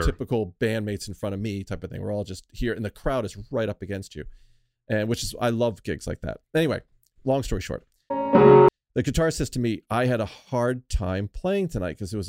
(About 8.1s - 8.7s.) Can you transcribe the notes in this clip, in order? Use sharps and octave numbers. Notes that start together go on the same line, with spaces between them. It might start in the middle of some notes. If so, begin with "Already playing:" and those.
Already playing: C#4 A#5
C#3 F#3 C#4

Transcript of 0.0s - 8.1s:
typical bandmates in front of me type of thing. We're all just here and the crowd is right up against you. And which is i love gigs like that. Anyway long story short.